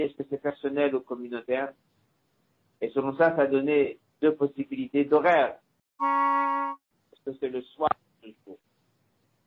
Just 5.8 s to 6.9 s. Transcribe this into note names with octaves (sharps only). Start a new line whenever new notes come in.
C#4 A#5 C#6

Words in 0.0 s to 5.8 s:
Est-ce que c'est personnel ou communautaire? Et selon ça, ça a donné deux possibilités d'horaire.